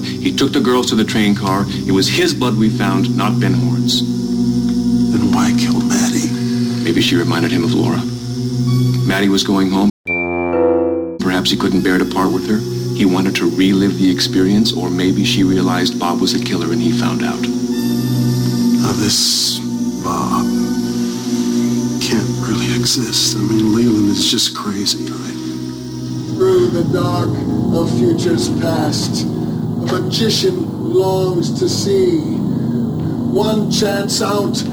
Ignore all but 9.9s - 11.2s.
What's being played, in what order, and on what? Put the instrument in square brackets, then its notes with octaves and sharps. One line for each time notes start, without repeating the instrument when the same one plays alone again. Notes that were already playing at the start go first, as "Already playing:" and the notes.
[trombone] F2 [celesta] D7
[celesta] E4 B4